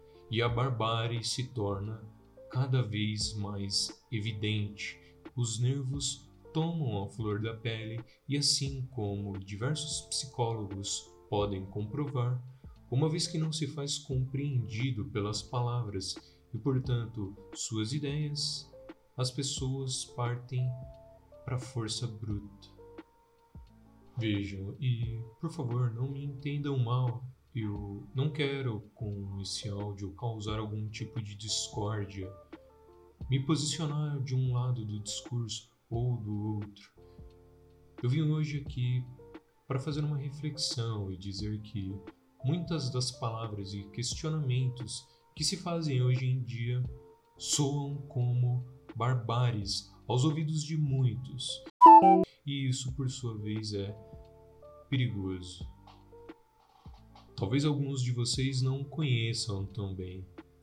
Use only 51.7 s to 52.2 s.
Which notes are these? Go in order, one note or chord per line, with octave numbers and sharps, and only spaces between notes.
B5
E4 A5
F#3 G5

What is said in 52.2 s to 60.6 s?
e isso por sua vez é perigoso. Talvez alguns de vocês não conheçam tão bem,